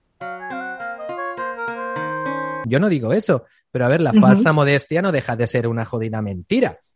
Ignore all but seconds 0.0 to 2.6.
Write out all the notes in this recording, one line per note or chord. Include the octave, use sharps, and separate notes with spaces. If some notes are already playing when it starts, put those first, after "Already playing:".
F#3 F5
G#5
C4 F5
F#5
A#3 F5
D#5
F4
C#5
A#3 C5
A#4
A#3
C5
D#3
C#4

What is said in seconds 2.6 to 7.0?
Yo no digo eso. Pero a ver, la uh -huh. falsa modestia no deja de ser una jodida mentira.